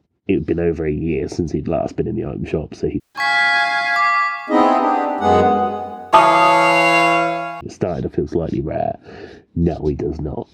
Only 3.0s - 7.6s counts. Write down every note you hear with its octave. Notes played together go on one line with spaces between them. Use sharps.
F5 G#5 C#6 B6
D6
B3 C4 D#4 E4 G#4 D#5
D4 G4
F#2 G#3 B3 G#4 F#5
E3 C#5 E5 F5 A5 D#6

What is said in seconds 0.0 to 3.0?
it'd been over a year since he'd last been in the item shop, so he